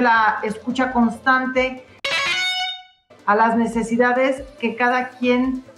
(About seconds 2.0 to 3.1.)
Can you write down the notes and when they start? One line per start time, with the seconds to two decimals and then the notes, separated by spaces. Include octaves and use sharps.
2.05 C#5
2.12 E4
2.19 C#5
2.26 F4
2.33 F#5